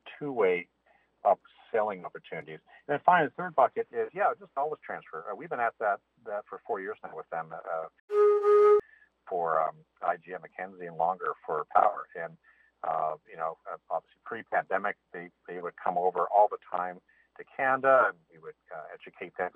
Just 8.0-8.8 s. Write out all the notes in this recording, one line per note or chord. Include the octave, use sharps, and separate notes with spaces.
G#4
G#4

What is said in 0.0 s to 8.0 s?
two-way upselling opportunities. And then finally, the third bucket is, yeah, just knowledge transfer. Uh, we've been at that, that for four years now with them